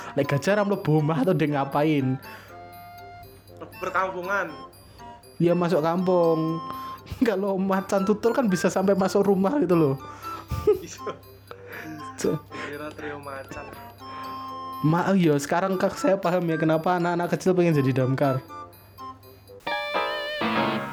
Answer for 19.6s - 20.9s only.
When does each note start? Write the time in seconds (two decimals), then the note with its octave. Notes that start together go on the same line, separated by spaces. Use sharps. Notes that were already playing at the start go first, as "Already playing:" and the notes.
19.67 D5 G#5 A#5
19.94 E4 G#4 A#4 C5 E5
20.41 A2 A3 A#3 E4 B4
20.55 C#2 A#2 G#3 C#4 D#4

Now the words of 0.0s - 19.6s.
Lek gajah ram mlebu omah atau dia ngapain? kan perkampungan. Dia masuk kampung. kalau macan tutul kan bisa sampai masuk rumah gitu loh Cuk. kira trio macan Ma iya sekarang kak saya paham ya kenapa anak-anak kecil pengen jadi damkar